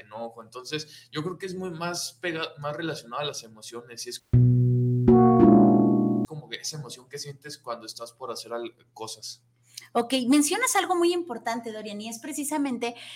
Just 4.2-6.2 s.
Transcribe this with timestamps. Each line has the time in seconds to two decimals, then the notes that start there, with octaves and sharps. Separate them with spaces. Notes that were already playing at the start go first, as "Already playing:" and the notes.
4.34 B2
5.08 A#3 F#4
5.40 G#3 C#4 D4 E4 F4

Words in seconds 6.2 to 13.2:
como que esa emoción que sientes cuando estás por hacer cosas. Ok, mencionas algo muy importante, Dorian, y es precisamente